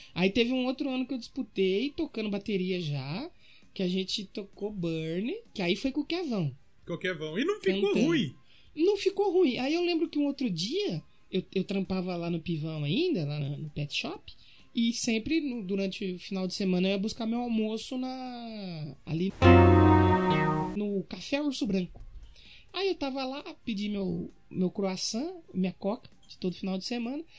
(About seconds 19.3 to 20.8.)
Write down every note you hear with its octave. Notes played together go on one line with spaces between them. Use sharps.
F#2 F#3 C4 D#4 F4
D#3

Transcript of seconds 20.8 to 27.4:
no Café Urso Branco. Aí eu tava lá, pedi meu, meu croissant, minha coca, de todo final de semana.